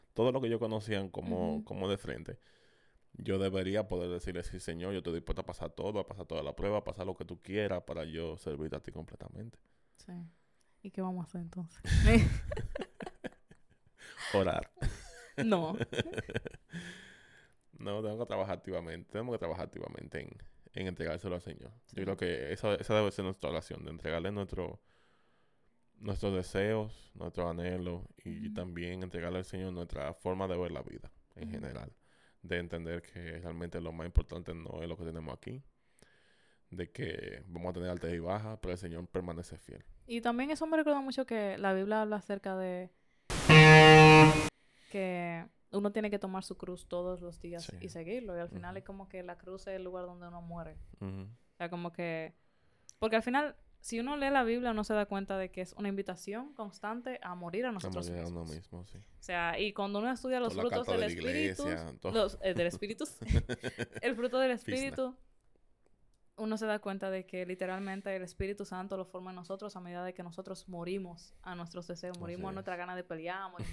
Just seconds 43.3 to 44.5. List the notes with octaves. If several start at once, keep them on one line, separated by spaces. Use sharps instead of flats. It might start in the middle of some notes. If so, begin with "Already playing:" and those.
D#3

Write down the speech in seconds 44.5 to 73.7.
que uno tiene que tomar su cruz todos los días y seguirlo. Y al final es como que la cruz es el lugar donde uno muere. O sea, como que... Porque al final, si uno lee la Biblia, uno se da cuenta de que es una invitación constante a morir a nosotros a morir mismos. A uno mismo, sí. O sea, y cuando uno estudia los frutos del Espíritu... Los, eh, del Espíritu... el fruto del Espíritu uno se da cuenta de que literalmente el Espíritu Santo lo forma en nosotros a medida de que nosotros morimos a nuestros deseos, morimos a nuestra gana de pelear, morimos